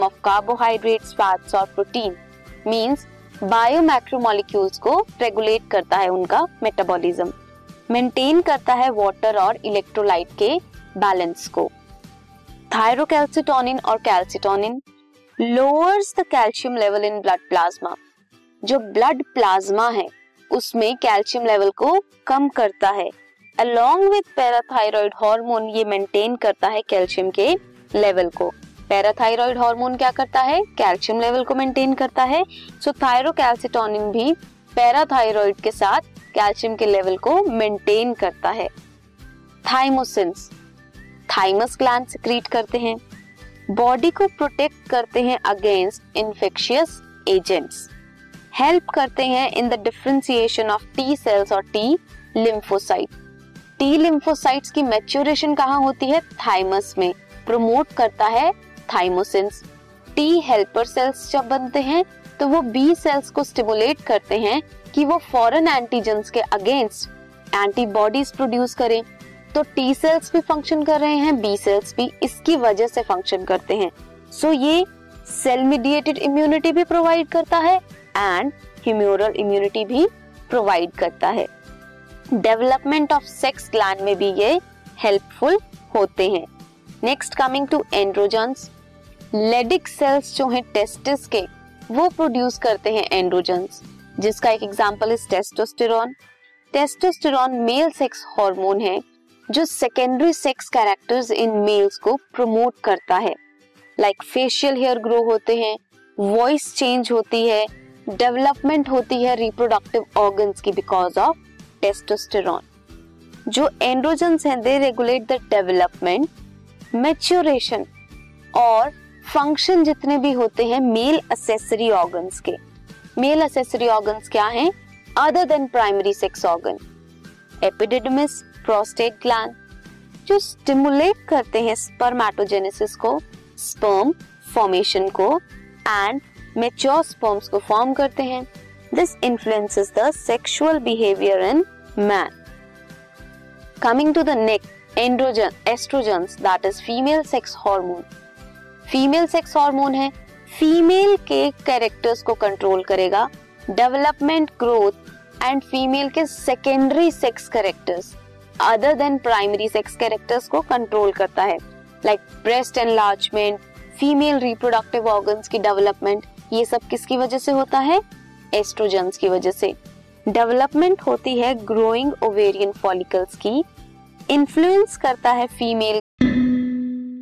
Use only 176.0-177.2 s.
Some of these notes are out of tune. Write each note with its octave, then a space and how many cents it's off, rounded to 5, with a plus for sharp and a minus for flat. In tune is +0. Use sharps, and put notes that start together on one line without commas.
B3 +20